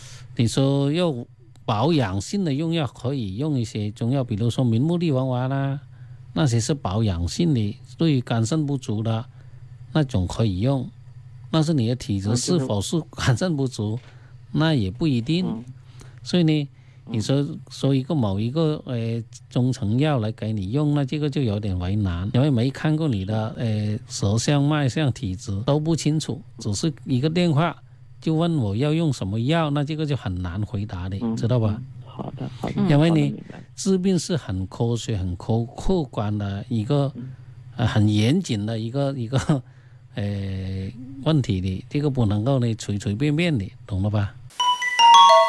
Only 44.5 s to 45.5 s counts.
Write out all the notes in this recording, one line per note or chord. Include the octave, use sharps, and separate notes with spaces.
B5
B6
A#5
C#6
E5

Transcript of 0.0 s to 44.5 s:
你说要保养性的用药，可以用一些中药，比如说明目地黄丸啦，那些是保养性的，对于肝肾不足的那种可以用。但是你的体质是否是肝肾不足，那也不一定。所以呢。你说说一个某一个呃中成药来给你用，那这个就有点为难，因为没看过你的呃舌象、脉象、体质都不清楚，只是一个电话就问我要用什么药，那这个就很难回答的，知道吧？好的，好的。因为呢，治病是很科学、很客客观的一个呃很严谨的一个一个呃问题的，这个不能够呢随随便便的，懂了吧？